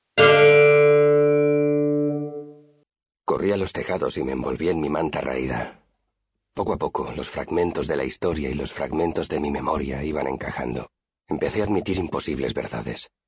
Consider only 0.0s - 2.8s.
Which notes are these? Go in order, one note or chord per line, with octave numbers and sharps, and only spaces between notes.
D3 F5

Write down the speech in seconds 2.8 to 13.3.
Corrí a los tejados y me envolví en mi manta raída, poco a poco, los fragmentos de la historia y los fragmentos de mi memoria iban encajando. Empecé a admitir imposibles verdades.